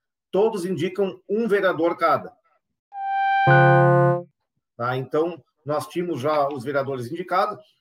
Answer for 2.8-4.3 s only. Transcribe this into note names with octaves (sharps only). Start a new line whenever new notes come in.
G5
C#3 F3 F#6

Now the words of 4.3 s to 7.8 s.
Tá? Então, nós tínhamos já os vereadores indicados.